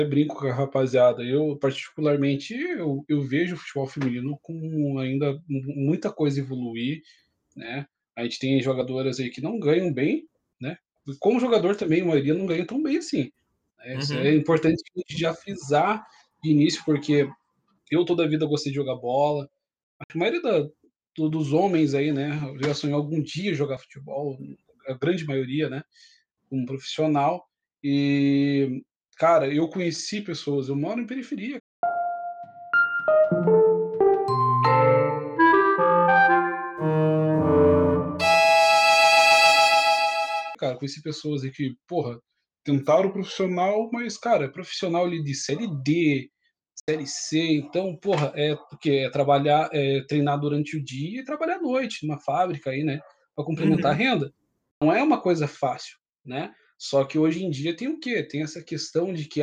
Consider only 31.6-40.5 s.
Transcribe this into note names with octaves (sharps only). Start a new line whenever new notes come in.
F5
F6
D#5
F3
A4
G4
B2 C6
D3 A#4 C5 A5 E6
E4
G4
F3
G5
F4
D#3
F2 D3
E5 G#5